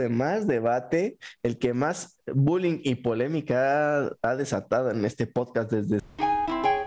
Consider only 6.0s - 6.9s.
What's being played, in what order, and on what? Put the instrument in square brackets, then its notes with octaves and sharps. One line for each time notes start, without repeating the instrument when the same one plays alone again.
[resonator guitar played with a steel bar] D#4 G#4 G5 G#5
C4 C#4 E4
G#4 C#5 G5